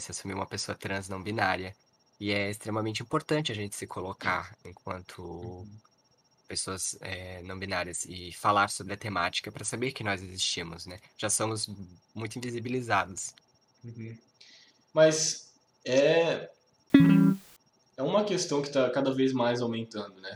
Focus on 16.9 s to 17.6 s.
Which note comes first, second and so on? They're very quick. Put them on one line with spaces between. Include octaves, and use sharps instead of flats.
C#4 E3 F#3 G3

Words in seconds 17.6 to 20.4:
é uma questão que está cada vez mais aumentando, né?